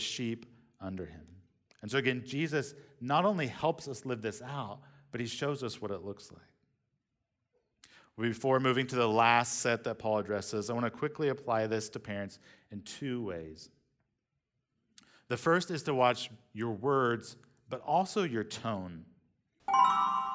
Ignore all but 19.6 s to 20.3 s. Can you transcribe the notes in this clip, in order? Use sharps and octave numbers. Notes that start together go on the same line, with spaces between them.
G5
C6
B5
E6
D6